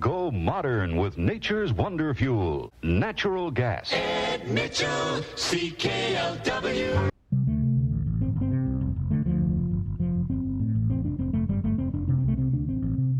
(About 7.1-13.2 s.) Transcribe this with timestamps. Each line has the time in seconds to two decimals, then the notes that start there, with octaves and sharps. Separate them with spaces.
7.32 C3 G3
7.47 D2 A3
7.62 C3
7.76 D2
7.91 A1
8.06 A1
8.21 G1 C4
8.36 G1
8.41 C4
8.51 C3
8.66 C2
8.81 F1
8.96 F1
9.11 D3 A3
9.26 D2 F3
9.40 F1
9.56 F1
9.71 G1
9.86 G1
9.99 F1 F3
10.15 F1
10.30 G1 C4
10.45 G1
10.60 A2
10.75 A1
10.89 F1 C4
11.04 F1 D4
11.18 F1 C4
11.33 F1 A3
11.49 G1 G3
11.64 G1 A3
11.78 F1 C4
11.93 F1 D4
12.08 C3 D4
12.18 C4
12.23 C2 A3
12.38 C3 C4
12.53 D2 D4
12.68 A1 C4
12.82 A1
12.98 C3